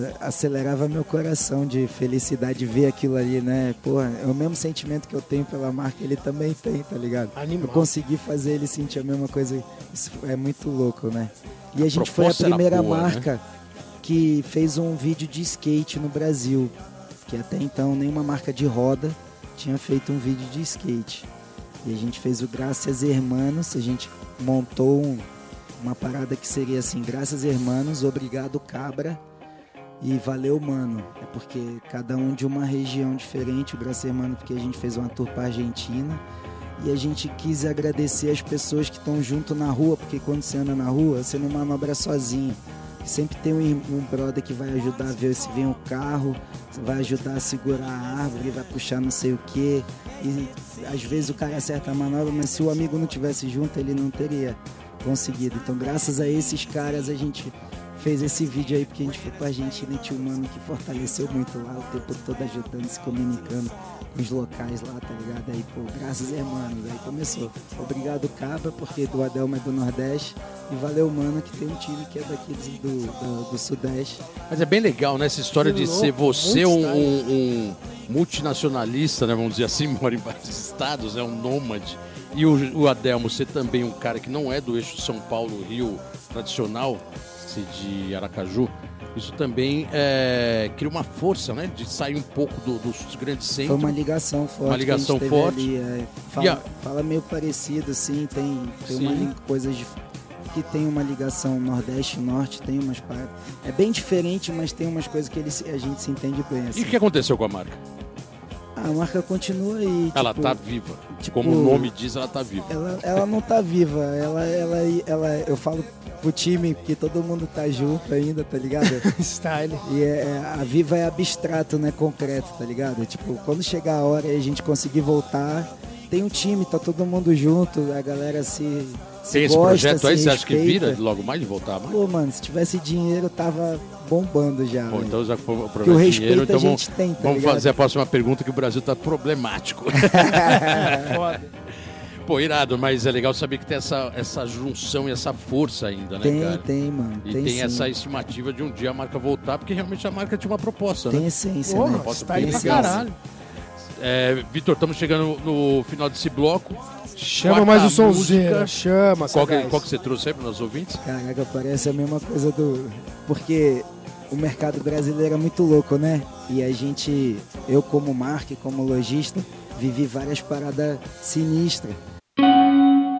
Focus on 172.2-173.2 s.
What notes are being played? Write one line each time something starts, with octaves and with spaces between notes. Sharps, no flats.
C#4 F#5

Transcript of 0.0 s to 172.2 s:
acelerava meu coração de felicidade ver aquilo ali, né? Pô, é o mesmo sentimento que eu tenho pela marca, ele também tem, tá ligado? Animal. Eu consegui fazer ele sentir a mesma coisa. Isso é muito louco, né? E a, gente foi a primeira boa, né? marca que fez um vídeo de skate no Brasil. Que até então nenhuma marca de roda tinha feito um vídeo de skate. E a gente fez o Graças Hermanos, a gente montou um- uma parada que seria assim, Graças Hermanos, obrigado Cabra e valeu mano. É porque cada um de uma região diferente, o Graças Hermanos porque a gente fez uma tour pra Argentina e a gente quis agradecer as pessoas que estão junto na rua, porque quando você anda na rua, você não manobra sozinho. Sempre tem um, um brother que vai ajudar a ver se vem um carro, vai ajudar a segurar a árvore, vai puxar não sei o que. E às vezes o cara acerta a manobra, mas se o amigo não tivesse junto, ele não teria conseguido. Então, graças a esses caras, a gente fez esse vídeo aí, porque a gente foi pra Argentina e tinha um mano que fortaleceu muito lá, o tempo todo ajudando, se comunicando com os locais lá, tá ligado? Aí, pô, graças hermanos, aí começou. Obrigado, Cabra, porque do Adelma é do Nordeste. E valeu, mano, que tem um time que é daqui do, do, do Sudeste. Mas é bem legal, né? Essa história Que de louco, ser você um, um- um multinacionalista, né? Vamos dizer assim, mora em vários estados, é um nômade. E o, o Adelmo ser também um cara que não é do eixo São Paulo-Rio tradicional, ser de Aracaju. isso também é, cria uma força, né? De sair um pouco do- dos grandes Foi centros. uma ligação forte. Uma ligação forte. ali, é. E fala, a- fala meio parecido, sim. Tem, tem Sim. uma coisas de- que tem uma ligação Nordeste e Norte, tem umas. É bem diferente, mas tem umas coisas que eles, a gente se entende bem. E Assim. o que aconteceu com a marca? A marca continua aí. ela tipo, tá viva. tipo- Como o nome diz, ela tá viva. Ela, ela não tá viva. Ela, ela, ela, eu falo pro time que todo mundo tá junto ainda, tá ligado? Style. E é, é- a Viva é abstrato, não é concreto, tá ligado? Tipo, quando chegar a hora e a gente conseguir voltar, tem um time, tá todo mundo junto, a galera se. Tem esse gosta, projeto aí, se você acha que vira logo mais de voltar mais? Pô, mano, se tivesse dinheiro, tava bombando já. Então já Porque o respeito dinheiro, então a vamos, tem, tá vamos ligado? fazer a próxima pergunta que o Brasil tá problemático. Foda. Pô, irado, mas é legal saber que tem essa, essa junção e essa força ainda, né, Tem, cara? tem, mano. E tem tem, essa estimativa de um dia a marca voltar, porque realmente a marca tinha uma proposta, Tem né? essência, Porra, né? Posso style pra pensar. caralho. É, Vitor, estamos chegando no final desse bloco. Chama Quarta mais o sonzeiro. Chama, Qual que, qual que você trouxe aí para os ouvintes? Caraca, parece a mesma coisa do. Porque o mercado brasileiro é muito louco, né? E a gente, eu como marca e como lojista, vivi várias paradas sinistras.